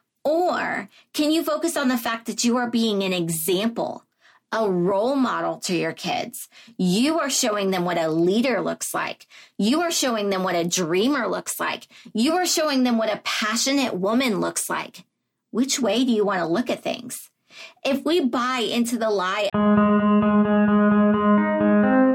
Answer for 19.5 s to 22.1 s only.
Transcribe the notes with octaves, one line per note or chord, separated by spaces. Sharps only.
G#3
G#3
G#3
G#3
G#3
G#3
G#3
G#3
D#4
G#3
C4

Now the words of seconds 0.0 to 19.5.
Or can you focus on the fact that you are being an example, a role model to your kids? You are showing them what a leader looks like. You are showing them what a dreamer looks like. You are showing them what a passionate woman looks like. Which way do you want to look at things? If we buy into the lie